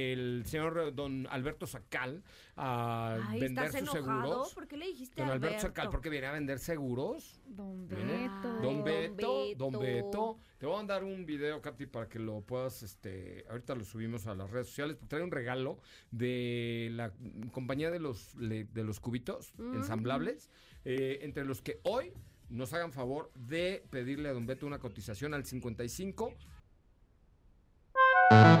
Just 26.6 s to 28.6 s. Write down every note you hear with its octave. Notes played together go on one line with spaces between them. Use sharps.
C5
F#5
A2
E3